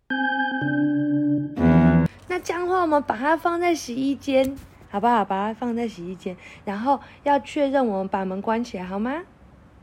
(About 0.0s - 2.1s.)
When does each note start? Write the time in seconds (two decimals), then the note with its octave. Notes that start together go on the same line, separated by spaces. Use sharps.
0.10 C4 G#5 G6
0.61 C#3 D4
1.58 E2 F3 C4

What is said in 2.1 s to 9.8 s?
那这样的话，我们把它放在洗衣间。好不好？把它放在洗衣间，然后要确认我们把门关起来，好吗？